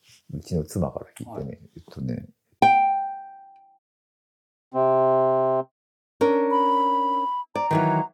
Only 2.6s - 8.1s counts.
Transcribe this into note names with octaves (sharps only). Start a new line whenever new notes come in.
G5
C3 C4
C#4 D4 A#4
B5
D5 A#5
D#3 E3 F#3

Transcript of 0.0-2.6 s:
うちの妻から聞いてね、えっとね、